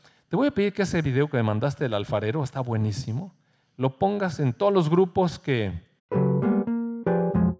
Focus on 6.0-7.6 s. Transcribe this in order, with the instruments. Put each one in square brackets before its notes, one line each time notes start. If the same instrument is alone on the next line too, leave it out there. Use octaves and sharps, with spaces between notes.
[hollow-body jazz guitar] C#3 F#3 G3 G4 A4 B4
G3 G#3 A#3 B3
A#3
F3 F4 G4 G#4 B4 D5
B1 F2 F3 F#3 G#3